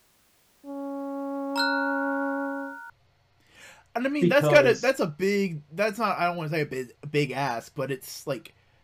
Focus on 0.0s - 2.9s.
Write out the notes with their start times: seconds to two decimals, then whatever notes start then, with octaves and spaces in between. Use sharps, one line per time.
0.66 C#4
1.56 A#5 F6 F#6